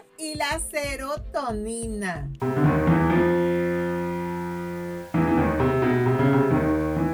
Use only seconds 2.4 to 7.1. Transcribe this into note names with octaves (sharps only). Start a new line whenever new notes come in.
C3
D3
D#2 D#3
E2 E3
F2 F3
E2 E3
E3
D#2 D#3
C3
B2
C3
C#3
C3
D#2 D#3
E3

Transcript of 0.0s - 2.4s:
y la serotonina.